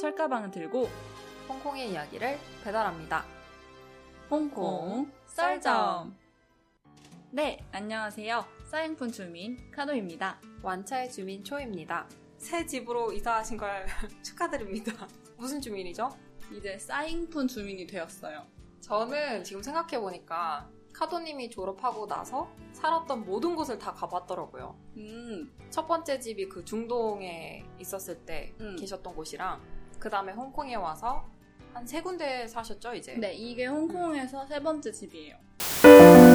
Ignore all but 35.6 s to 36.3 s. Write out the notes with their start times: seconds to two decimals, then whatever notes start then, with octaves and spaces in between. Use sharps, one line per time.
35.84 D4 B4
35.99 F3
36.14 B3